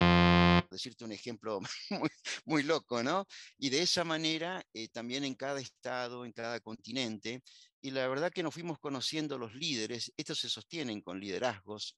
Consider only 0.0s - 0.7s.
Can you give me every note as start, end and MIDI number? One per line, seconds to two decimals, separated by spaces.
0.01 0.59 41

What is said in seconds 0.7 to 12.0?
decirte un ejemplo muy, muy loco, ¿no? Y de esa manera, también en cada estado, en cada continente, y la verdad que nos fuimos conociendo los líderes, estos se sostienen con liderazgos